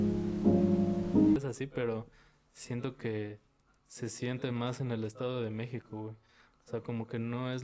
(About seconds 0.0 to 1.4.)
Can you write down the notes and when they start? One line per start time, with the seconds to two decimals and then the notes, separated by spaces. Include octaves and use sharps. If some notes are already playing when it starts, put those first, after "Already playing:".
Already playing: G#2 F3 G#3
0.44 G2 F3 G#3 C#4
1.14 D#3 G#3 D#4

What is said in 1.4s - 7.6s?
es así, pero siento que se siente más en el Estado de México, güey. O sea, como que no es